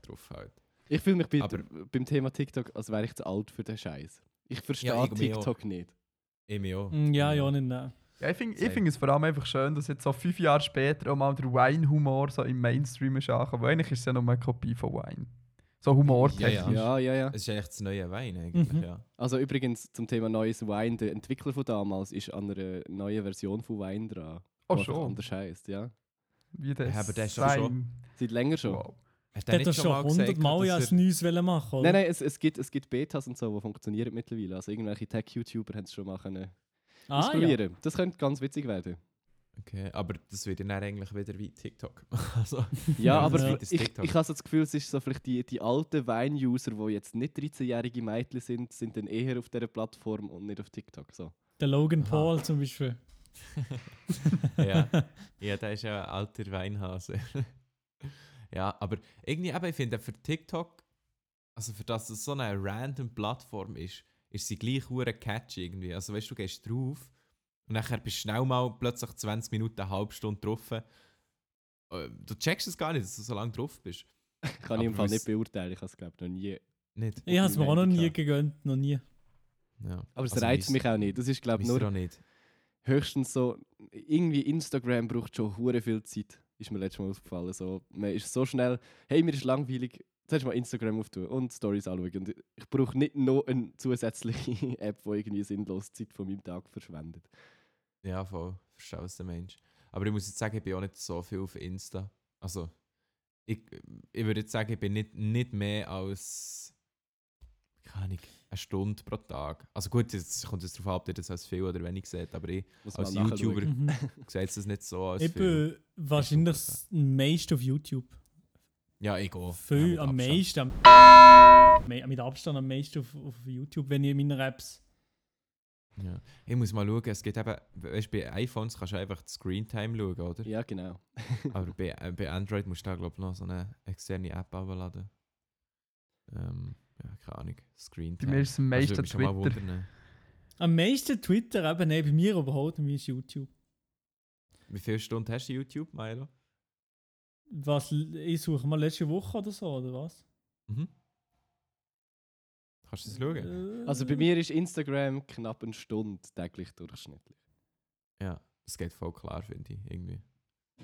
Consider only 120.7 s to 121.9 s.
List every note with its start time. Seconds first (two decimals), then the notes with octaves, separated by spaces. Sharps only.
120.86 D#5 B5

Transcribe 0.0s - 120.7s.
drauf halt. Ich fühle mich bei, Aber- beim Thema TikTok, als wäre ich zu alt für den Scheiß. Ich verstehe Ja, ich TikTok nicht. Ich mich auch. Mm, Ja, ja, nicht, nein. Ja, ich finde find es vor allem einfach schön, dass jetzt so fünf Jahre später auch mal der Wine-Humor so im Mainstream ist angekommen. Weil eigentlich ist es ja nur eine Kopie von Wine. So humortechnisch. Ja, Ja, ja, ja. Es ist eigentlich das neue Wein eigentlich, Mhm. ja. Also übrigens zum Thema neues Wine, der Entwickler von damals ist an einer neuen Version von Wine dran. Oh, schon. anders heisst, ja. Wie das Ja, aber der ist schon- sein- Seit länger schon. Wow. Hast Der hat das schon mal 100 gesagt, Mal ja ein Neues wollen machen, oder? Nein, nein, es, es, gibt, es gibt Betas und so, die funktionieren mittlerweile. Also irgendwelche Tech-YouTuber haben es schon mal können ah, ja. ausprobieren. Das könnte ganz witzig werden. Okay, aber das wird dann eigentlich wieder wie TikTok. also, Ja, aber Ja. ich, ich, ich habe so das Gefühl, es ist so vielleicht die, die alten Wein-User, die jetzt nicht 13-jährige Mädchen sind, sind dann eher auf dieser Plattform und nicht auf TikTok. So. Der Logan Aha. Paul zum Beispiel. ja. ja, der ist ja ein alter Weinhase. Ja, aber irgendwie eben, ich finde für TikTok, also für das es so eine random Plattform ist, ist sie gleich hure catchy irgendwie. Also weißt du, du gehst drauf und nachher bist du schnell mal plötzlich 20 Minuten, eine halbe Stunde drauf. Äh, Du checkst es gar nicht, dass du so lange drauf bist. Kann ich im Fall nicht beurteilen, ich habe es glaube noch nie. Nicht? Ich habe es mir auch noch nie gehabt. gegönnt, noch nie. Ja. Aber es Also reizt mich auch nicht. Das ist glaube ich nur auch nicht. höchstens so, irgendwie Instagram braucht schon hure viel Zeit, ist mir letztes Mal aufgefallen. So, man ist so schnell, hey, mir ist langweilig, zuerst mal Instagram auftun und Stories anschauen. Und ich brauche nicht noch eine zusätzliche App, die irgendwie sinnlos Zeit von meinem Tag verschwendet. Ja, voll. Verstehe, was du meinst. Aber ich muss jetzt sagen, ich bin auch nicht so viel auf Insta. Also, ich, ich würde jetzt sagen, ich bin nicht, nicht mehr als, keine Ahnung, eine Stunde pro Tag. Also gut, jetzt kommt es darauf ab, ob ihr das als viel oder wenig seht, aber ich Muss als. YouTuber Mhm. sehe das nicht so als Ich viel. bin wahrscheinlich das meiste auf YouTube. Ja, ich gehe. Viel, Ja, mit am Abstand.